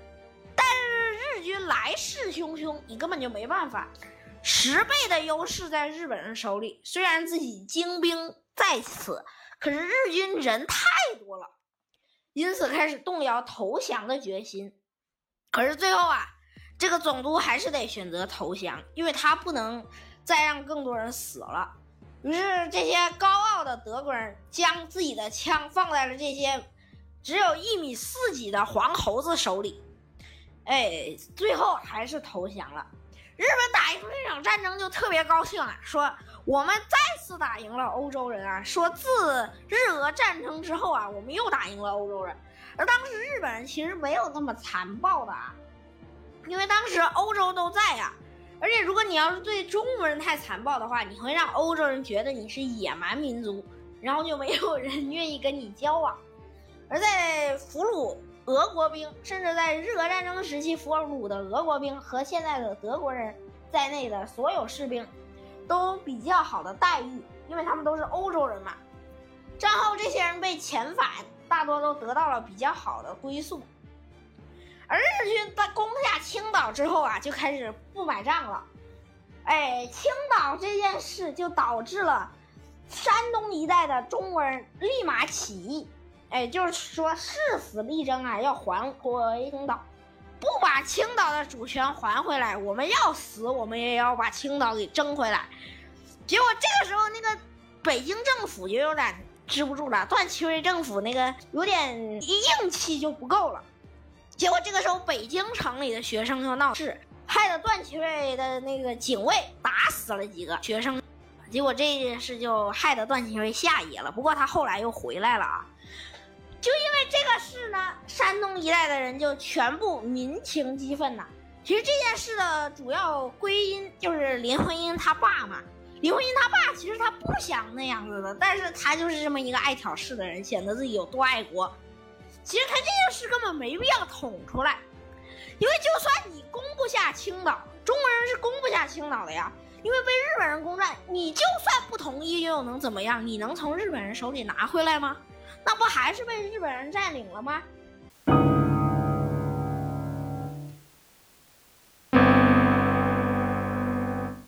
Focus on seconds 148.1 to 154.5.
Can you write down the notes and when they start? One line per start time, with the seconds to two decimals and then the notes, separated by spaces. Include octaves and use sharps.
148.27 C#2 G#2 D3 A3 D#4 E4 F#5 D#6
152.13 G1 B3 C4